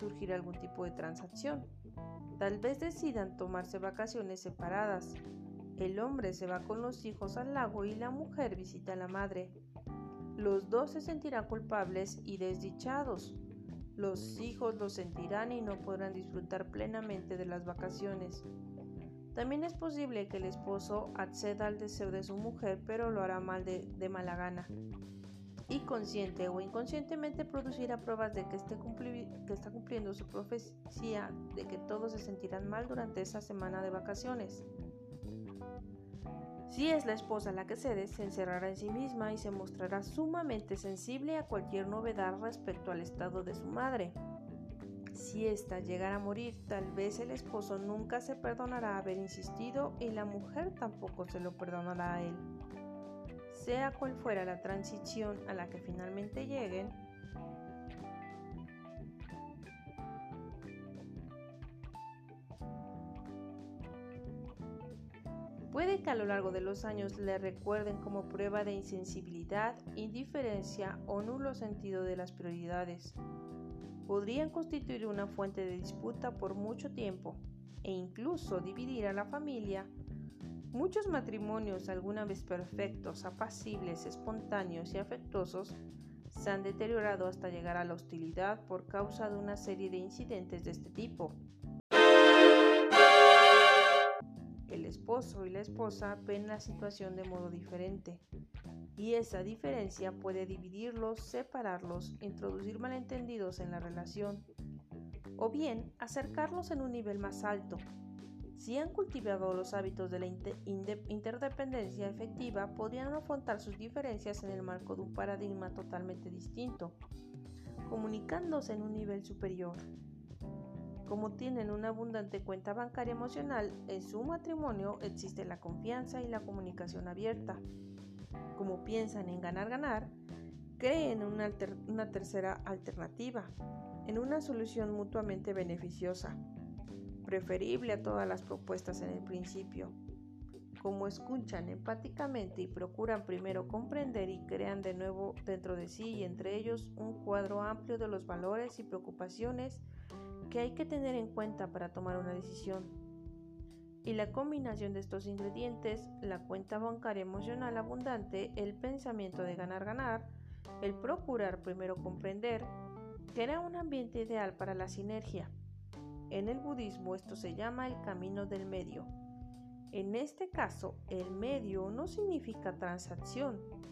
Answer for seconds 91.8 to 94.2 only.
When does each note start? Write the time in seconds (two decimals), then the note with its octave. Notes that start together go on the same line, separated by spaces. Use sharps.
91.93 D#4 F4 A4 C5 D#5
92.92 G#4 C#5 D5 F5 G5